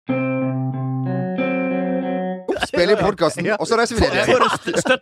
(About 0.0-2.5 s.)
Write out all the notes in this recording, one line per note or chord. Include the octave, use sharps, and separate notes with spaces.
C3 C4
C3
C3
F#3
F#3 C4
F#3
F#3